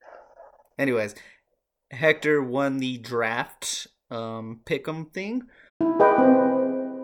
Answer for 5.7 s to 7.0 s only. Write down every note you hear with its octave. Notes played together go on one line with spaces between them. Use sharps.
E4
G#4 B4 D#5 G5
C4